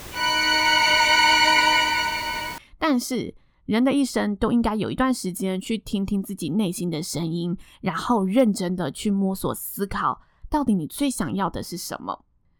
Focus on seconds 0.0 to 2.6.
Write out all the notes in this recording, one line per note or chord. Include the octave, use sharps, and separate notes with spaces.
D#4 A#5 B5 F#6 C#7 D7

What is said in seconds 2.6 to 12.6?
但是。人的一生都应该有一段时间去听听自己内心的声音，然后认真的去摸索思考，到底你最想要的是什么。